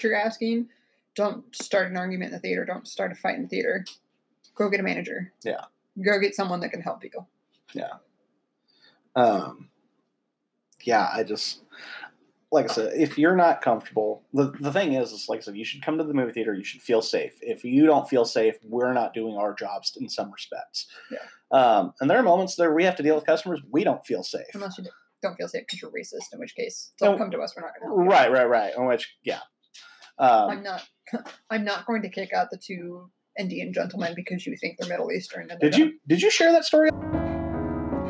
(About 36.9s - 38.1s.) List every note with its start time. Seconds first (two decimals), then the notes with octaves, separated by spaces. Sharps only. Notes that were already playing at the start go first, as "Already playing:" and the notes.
Already playing: G#1 F#2
37.01 D#4
37.13 D#2 C#4 E4
37.53 C#3 B3 D#4
37.92 F#3 C#4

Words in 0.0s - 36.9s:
you're asking, don't start an argument in the theater. Don't start a fight in the theater. Go get a manager. Yeah. Go get someone that can help you. Yeah. Um, yeah, I just like I said, if you're not comfortable, the, the thing is, is like I said, you should come to the movie theater. You should feel safe. If you don't feel safe, we're not doing our jobs in some respects. Yeah. Um, and there are moments there we have to deal with customers we don't feel safe. Unless you don't feel safe because you're racist, in which case, don't Oh. come to us. We're not going to. Right, right, right. In which, yeah. Um, I'm not. I'm not going to kick out the two Indian gentlemen because you think they're Middle Eastern. And did you did you share that story